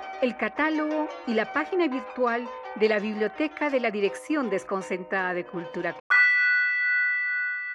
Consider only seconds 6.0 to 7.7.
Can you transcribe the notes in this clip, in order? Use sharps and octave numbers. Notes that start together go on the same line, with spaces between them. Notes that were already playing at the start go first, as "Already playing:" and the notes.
D6 F#6 B6